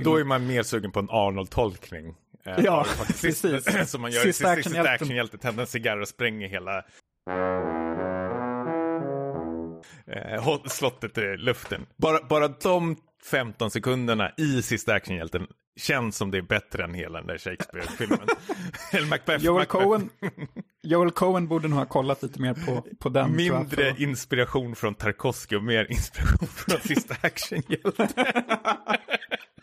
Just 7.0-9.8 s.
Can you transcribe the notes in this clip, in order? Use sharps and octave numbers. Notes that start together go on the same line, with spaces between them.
F#2
E2
F#2
B2
E3
C#3
E2